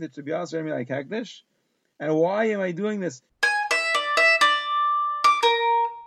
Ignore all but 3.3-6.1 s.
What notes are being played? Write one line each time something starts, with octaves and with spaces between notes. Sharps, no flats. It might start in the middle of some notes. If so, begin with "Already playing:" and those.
G#5
E5
D5
E5
D5
D6
A#4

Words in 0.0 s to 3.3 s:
It should be aser on me like hektish. And why am I doing this?